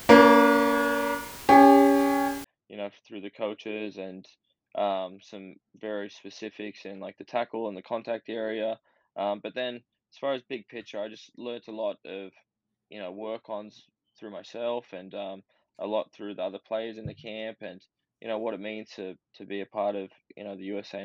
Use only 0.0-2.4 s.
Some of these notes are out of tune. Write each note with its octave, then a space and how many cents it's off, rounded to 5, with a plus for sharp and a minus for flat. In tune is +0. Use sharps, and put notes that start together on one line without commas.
A#3 +0 C#4 +45 B4 -45
C#4 +15 G4 +40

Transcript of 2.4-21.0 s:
you know, through the coaches and um, some very specifics in like the tackle and the contact area. Um, but then, as far as big picture, I just learned a lot of you know work ons through myself and um, a lot through the other players in the camp and you know what it means to to be a part of you know the USA